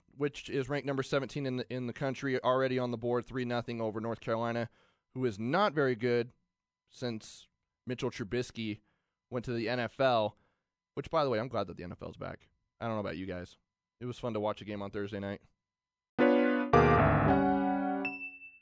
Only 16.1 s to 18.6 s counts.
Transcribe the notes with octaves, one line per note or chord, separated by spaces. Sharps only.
B3 D4 F4 B4 C#5
D#2 B2 G#4 A#4 F5 D6
G#1 D2 E5
G3 C#4 F#5
E7